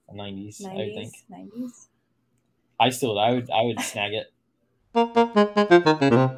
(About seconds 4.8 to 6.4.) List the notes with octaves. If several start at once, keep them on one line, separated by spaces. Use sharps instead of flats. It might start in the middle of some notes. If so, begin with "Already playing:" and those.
A#3
A#3
G#3
G#3
F3
D#3
C#3
A#2
C3